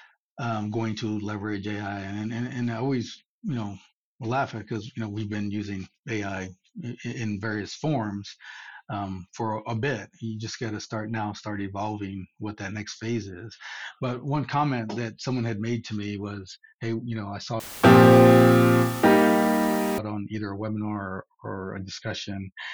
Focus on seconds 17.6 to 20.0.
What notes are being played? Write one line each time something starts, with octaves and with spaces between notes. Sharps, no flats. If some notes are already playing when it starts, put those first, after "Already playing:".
A#2 F3 C4 G4
G3 A#3 D#4 G4